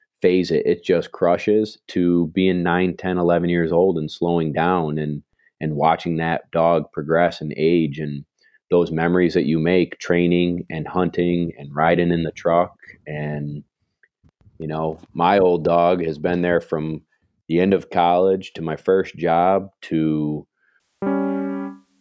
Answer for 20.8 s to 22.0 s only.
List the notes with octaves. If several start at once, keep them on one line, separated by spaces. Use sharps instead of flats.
G3 C#4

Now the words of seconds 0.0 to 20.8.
phase it it just crushes to being 9 10 11 years old and slowing down and and watching that dog progress and age and those memories that you make training and hunting and riding in the truck. And you know my old dog has been there from the end of college to my first job to